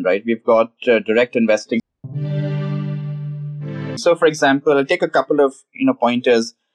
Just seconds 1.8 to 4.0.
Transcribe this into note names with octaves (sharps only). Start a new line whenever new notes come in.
C3
D3 G3 D4 G4 D5
A2 G3 C4 E4 A4